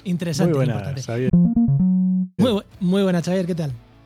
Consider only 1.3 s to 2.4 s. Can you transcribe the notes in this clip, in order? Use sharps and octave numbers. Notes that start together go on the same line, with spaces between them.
F3
A#3
A#3
C#3
F#3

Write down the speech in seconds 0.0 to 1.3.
Interesantes. Muy buenas. Xavier.